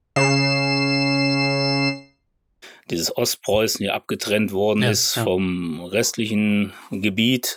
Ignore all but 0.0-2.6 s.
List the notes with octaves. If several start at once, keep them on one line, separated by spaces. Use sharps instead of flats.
C#3 C7 E7